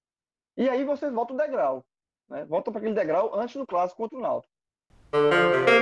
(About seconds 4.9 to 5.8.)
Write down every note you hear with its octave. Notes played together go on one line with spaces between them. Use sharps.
D3
F3
C3
A#3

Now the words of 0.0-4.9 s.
E aí você volta o degrau, né? volta para aquele degrau antes do clássico contra o Náutico.